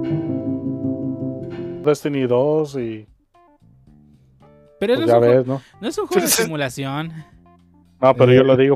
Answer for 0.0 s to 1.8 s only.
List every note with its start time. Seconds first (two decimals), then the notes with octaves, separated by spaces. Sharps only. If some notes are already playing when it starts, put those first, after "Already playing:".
Already playing: C3 E4
0.10 D#3
0.29 C3
0.47 C3
0.65 C3
0.84 C3
1.02 C3
1.20 C3
1.39 F3
1.57 F3